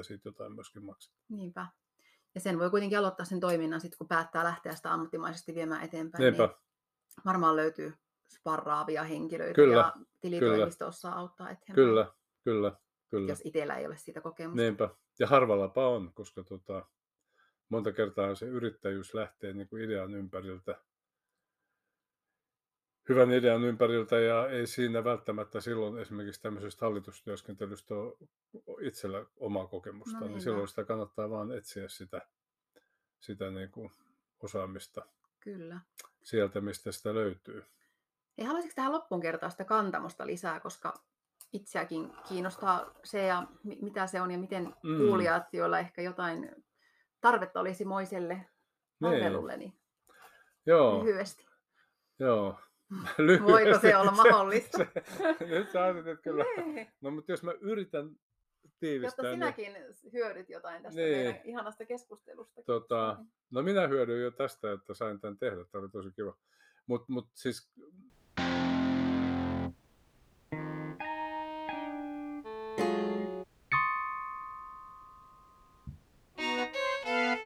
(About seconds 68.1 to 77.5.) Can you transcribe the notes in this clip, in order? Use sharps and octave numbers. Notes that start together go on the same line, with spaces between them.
F2 C3
F2 D#3
D#4 G#5 A#5
D4 G5 G#5
A3
F#3 G#3 F4 G#4
C6 C#6 D#6 A6 C#7
B3 D#4 F#4 A#5
C5 C#5
B3 A4 B4 F5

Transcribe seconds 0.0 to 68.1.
siitä jotain myöskin maksaa. Niinpä. Ja sen voi kuitenkin aloittaa sen toiminnan sitten, kun päättää lähteä sitä ammattimaisesti viemään eteenpäin. Niinpä. Niin varmaan löytyy sparraavia henkilöitä kyllä, ja tilitoimisto osaa auttaa eteenpäin. Kyllä, kyllä, kyllä. Jos itsellä ei ole siitä kokemusta. Niinpä. Ja harvallapa on, koska tota, monta kertaa se yrittäjyys lähtee niin kuin idean ympäriltä, hyvän idean ympäriltä ja ei siinä välttämättä silloin esimerkiksi tämmöisestä hallitustyöskentelystä ole itsellä omaa kokemusta, no niin, niin silloin sitä kannattaa vaan etsiä sitä, sitä niin kuin osaamista Kyllä. sieltä, mistä sitä löytyy. Ei haluaisitko tähän loppuun kertoa sitä kantamosta lisää, koska itseäkin kiinnostaa se ja mitä se on ja miten mm. kuulijat, joilla ehkä jotain tarvetta olisi moiselle niin. palvelulle, niin Joo. lyhyesti. Joo. Lyhyesti. Voiko se olla mahdollista? se, nyt sä että kyllä. Nee. No mutta jos mä yritän tiivistää. Jotta sinäkin niin... hyödyt jotain tästä niin. meidän ihanasta keskustelusta. Tota, no minä hyödyin jo tästä, että sain tämän tehdä. Tämä oli tosi kiva. Mutta mut siis,